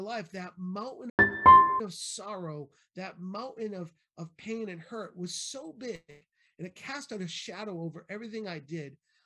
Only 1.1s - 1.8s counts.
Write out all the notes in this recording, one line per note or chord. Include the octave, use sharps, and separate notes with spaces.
A6
C6